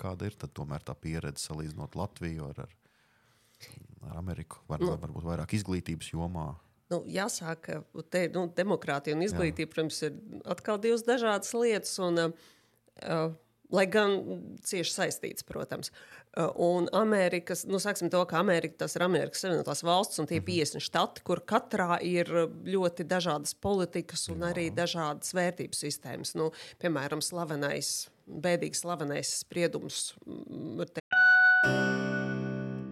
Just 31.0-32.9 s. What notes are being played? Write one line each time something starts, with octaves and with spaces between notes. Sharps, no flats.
F#5
C2 D4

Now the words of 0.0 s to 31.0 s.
Kāda ir tā pieredze salīdzinot Latviju ar, ar, ar Ameriku? Var, Nu. varbūt vairāk izglītības jomā. Nu, jāsāk, te, nu, demokrātija un izglītība, protams, ir atkal divas dažādas lietas. Un, uh, lai gan cieši saistīts, protams. Uh, Un Amerikas, nu, sāksim to, ka Amerika, tas ir Amerikas Savienotās valsts un tie 50 štati, kur katrā ir ļoti dažādas politikas un arī dažādas vērtības sistēmas. Nu, piemēram, slavenais, bēdīgi slavenais spriedums mm,